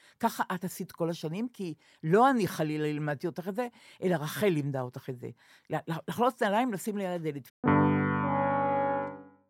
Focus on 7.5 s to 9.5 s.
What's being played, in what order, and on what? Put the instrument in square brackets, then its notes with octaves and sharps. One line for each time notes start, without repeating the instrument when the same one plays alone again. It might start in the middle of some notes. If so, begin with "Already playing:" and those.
[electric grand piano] G2 D3 B3
[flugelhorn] C#4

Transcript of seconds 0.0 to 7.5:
ככה את עשית כל השנים, כי לא אני חלילה לימדתי אותך את זה, אלא רחל לימדה אותך את זה. לחלוץ נעליים, לשים ליד הדלת.